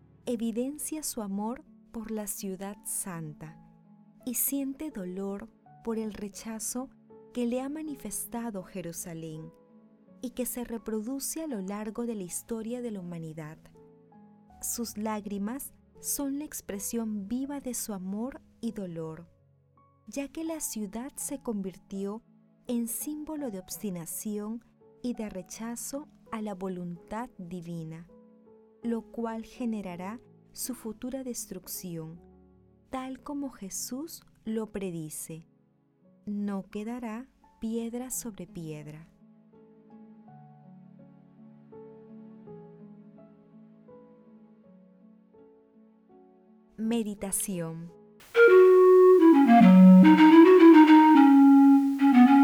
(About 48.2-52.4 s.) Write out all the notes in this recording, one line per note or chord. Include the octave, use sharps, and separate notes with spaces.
A#4
F#4
E4
C#4
A#3
F#3
D#4
D#4
E4
F#4
E4
D#4
D#4
C#4
C#4
B3
C#4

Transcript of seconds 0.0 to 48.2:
evidencia su amor por la ciudad santa y siente dolor por el rechazo que le ha manifestado Jerusalén y que se reproduce a lo largo de la historia de la humanidad. Sus lágrimas son la expresión viva de su amor y dolor, ya que la ciudad se convirtió en símbolo de obstinación y de rechazo a la voluntad divina, lo cual generará su futura destrucción, tal como Jesús lo predice no quedará piedra sobre piedra. Meditación